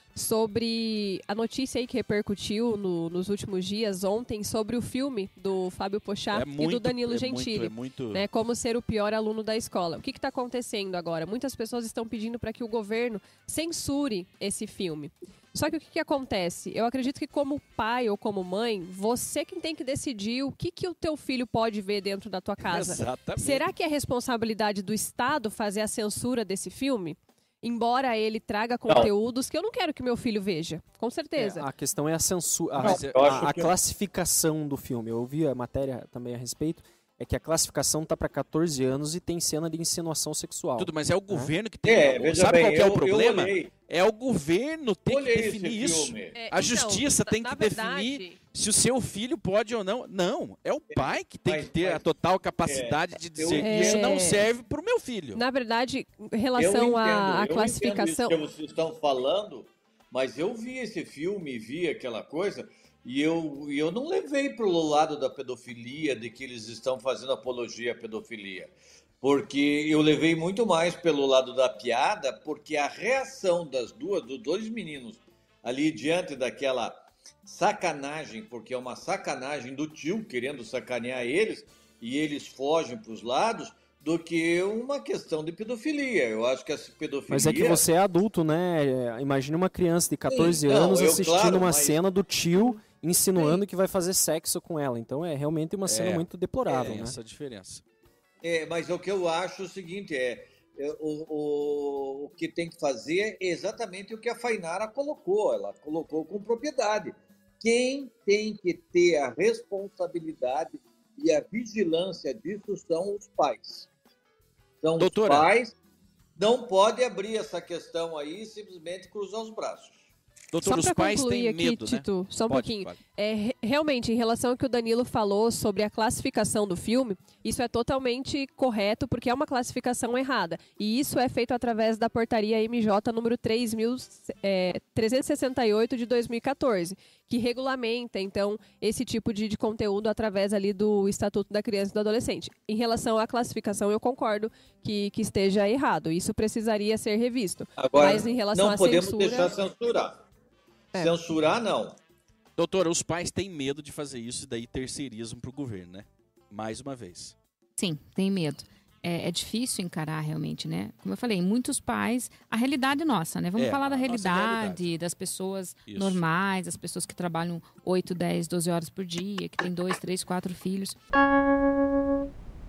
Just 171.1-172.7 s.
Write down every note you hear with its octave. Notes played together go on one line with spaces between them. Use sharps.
C#4 C#5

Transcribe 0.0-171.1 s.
sobre a notícia aí que repercutiu no, nos últimos dias, ontem, sobre o filme do Fábio Pochá É e do Danilo é Gentili. Muito, é muito... Né, como ser o pior aluno da escola. O que está acontecendo agora? Muitas pessoas estão pedindo para que o governo censure esse filme. Só que o que, que, acontece? Eu acredito que como pai ou como mãe, você quem tem que decidir o que, que o teu filho pode ver dentro da tua casa. Exatamente. Será que é responsabilidade do Estado fazer a censura desse filme? Embora ele traga conteúdos não. que eu não quero que meu filho veja, com certeza. É, a questão é a censura, a, a, a, classificação do filme. Eu ouvi a matéria também a respeito é que a classificação tá para 14 anos e tem cena de insinuação sexual. Tudo, mas é o governo que tem. É, Sabe bem, qual é o problema? É o governo tem que definir isso. É, a então, justiça tem que verdade... definir se o seu filho pode ou não. Não, é o pai que tem mas, que ter mas, a total capacidade é, de dizer eu, isso não serve para o meu filho. Na verdade, em relação à classificação. Eu que vocês estão falando, mas eu vi esse filme, vi aquela coisa. E eu, eu não levei para o lado da pedofilia, de que eles estão fazendo apologia à pedofilia. Porque eu levei muito mais pelo lado da piada, porque a reação das duas, dos dois meninos ali diante daquela sacanagem, porque é uma sacanagem do tio querendo sacanear eles, e eles fogem para os lados, do que uma questão de pedofilia. Eu acho que essa pedofilia. Mas é que você é adulto, né? Imagine uma criança de 14 Sim, anos não, eu, assistindo claro, uma mas... cena do tio insinuando Sim. que vai fazer sexo com ela. Então é realmente uma cena é, muito deplorável. É né? essa diferença. É, mas o que eu acho é o seguinte: é, é o, o, o que tem que fazer é exatamente o que a Fainara colocou. Ela colocou com propriedade. Quem tem que ter a responsabilidade e a vigilância disso são os pais. São Doutora. os pais. Não pode abrir essa questão aí e simplesmente cruzar os braços. Doutor, só para concluir aqui, medo? Tito, né? só um pode, pouquinho. Pode. É, realmente, em relação ao que o Danilo falou sobre a classificação do filme, isso é totalmente correto, porque é uma classificação errada. E isso é feito através da portaria MJ número 3.368 é, de 2014, que regulamenta, então, esse tipo de, de conteúdo através ali do Estatuto da Criança e do Adolescente. Em relação à classificação, eu concordo que, que esteja errado. Isso precisaria ser revisto. Agora, Mas em relação não à podemos censura... deixar censurar. É. Censurar, não. Doutora, os pais têm medo de fazer isso e daí terceirizam para o governo, né? Mais uma vez. Sim, tem medo. É, é, difícil encarar realmente, né? Como eu falei, muitos pais. A realidade nossa, né? Vamos é, falar da realidade, realidade, das pessoas Isso. normais, das pessoas que trabalham 8, 10, 12 horas por dia, que tem dois, três, quatro filhos.